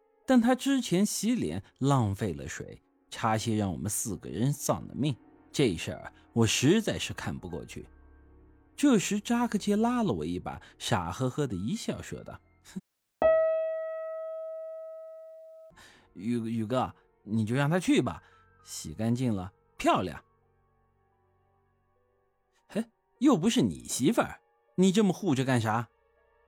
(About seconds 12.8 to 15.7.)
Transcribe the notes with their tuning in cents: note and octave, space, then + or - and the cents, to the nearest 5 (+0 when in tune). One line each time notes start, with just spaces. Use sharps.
E5 -45